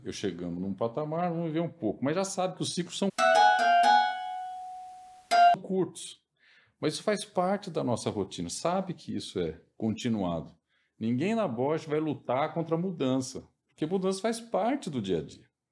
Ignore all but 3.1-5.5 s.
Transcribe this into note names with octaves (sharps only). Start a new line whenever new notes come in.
E5 F#5
F#5 G#5
F5 G5
F#5 G#5
F5 G5